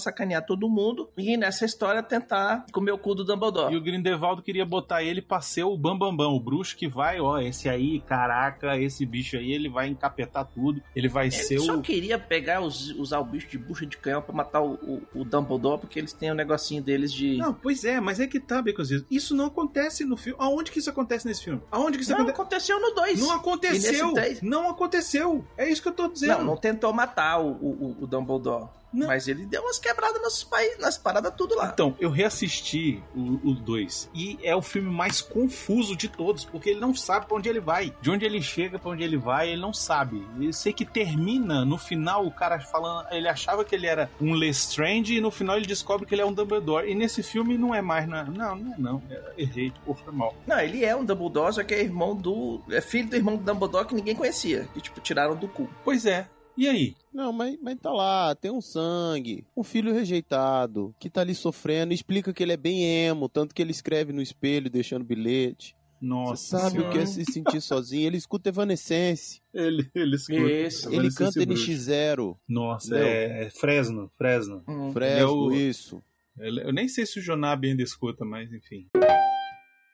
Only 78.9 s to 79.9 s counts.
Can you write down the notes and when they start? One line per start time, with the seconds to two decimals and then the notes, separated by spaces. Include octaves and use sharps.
78.95 F#4
79.02 D#5
79.09 G5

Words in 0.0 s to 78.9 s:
sacanear todo mundo e nessa história tentar comer o cu do Dumbledore. E o Grindelwald queria botar ele pra ser o Bambambam, Bam, Bam, o bruxo que vai, ó, esse aí, caraca, esse bicho aí, ele vai encapetar tudo, ele vai ser Ele só o... queria pegar, os, usar o bicho de bucha de canhão pra matar o, o, o Dumbledore, porque eles têm um negocinho deles de. Não, pois é, mas é que tá, Baconzitos. Isso não acontece no filme. Aonde que isso acontece nesse filme? Aonde que isso Não, acontece? aconteceu no 2. Não aconteceu! Não aconteceu! É isso que eu tô dizendo. Não, não tentou matar o, o, o Dumbledore. Não. Mas ele deu umas quebradas nas, pa- nas paradas tudo lá. Então, eu reassisti o 2 e é o filme mais confuso de todos, porque ele não sabe pra onde ele vai. De onde ele chega, pra onde ele vai, ele não sabe. Eu sei que termina no final o cara falando, ele achava que ele era um Lestrange e no final ele descobre que ele é um Dumbledore. E nesse filme não é mais na, não, não é não. É, errei, pô, foi mal. Não, ele é um Dumbledore, só que é irmão do. É filho do irmão do Dumbledore que ninguém conhecia. Que, tipo, tiraram do cu. Pois é. E aí? Não, mas, mas tá lá, tem um sangue, um filho rejeitado, que tá ali sofrendo, explica que ele é bem emo, tanto que ele escreve no espelho deixando bilhete. Nossa. Você sabe o que é se sentir sozinho. Ele escuta Evanescence, Ele, ele escuta. Isso. Ele canta bruxo. NX0, Nossa, é, é Fresno, Fresno. Hum. Fresco, É o- isso. Eu nem sei se o Jonab ainda escuta, mas enfim.